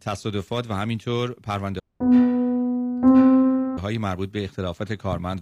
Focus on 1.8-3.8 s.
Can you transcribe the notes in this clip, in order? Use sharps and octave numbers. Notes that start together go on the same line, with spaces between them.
B3
C4